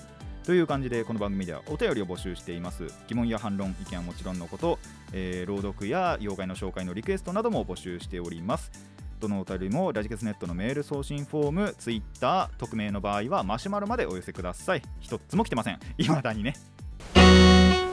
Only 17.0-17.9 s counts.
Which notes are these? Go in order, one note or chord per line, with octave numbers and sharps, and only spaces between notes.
D#2 F#3 B3 F#4 A#6